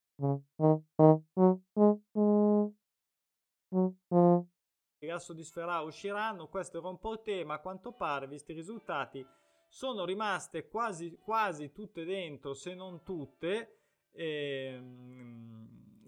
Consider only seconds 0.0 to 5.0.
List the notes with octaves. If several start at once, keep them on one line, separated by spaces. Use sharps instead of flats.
C#3
D#3
D#3
F#3
G#3
G#3
F#3
F3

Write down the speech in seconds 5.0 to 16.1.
la soddisferà, usciranno. Questo era un po' il tema. A quanto pare, visti i risultati, sono rimaste quasi, quasi tutte dentro, se non tutte. E, ehm,